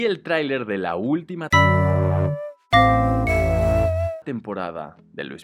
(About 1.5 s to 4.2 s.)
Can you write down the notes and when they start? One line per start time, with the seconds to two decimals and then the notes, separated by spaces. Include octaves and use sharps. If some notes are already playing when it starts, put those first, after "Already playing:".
1.53 F#2 D3 D5 B5 E6 B6
2.73 A1 A2 C4 F5 D6 A#6
3.27 F2 E5 C#7